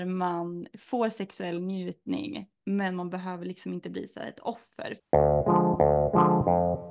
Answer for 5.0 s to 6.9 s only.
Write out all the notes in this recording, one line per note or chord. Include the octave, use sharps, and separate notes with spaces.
D2
D3 F3 G#3
D2
D3 F3 G#3
F2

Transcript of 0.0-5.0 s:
man får sexuell njutning, men man behöver liksom inte bli så ett offer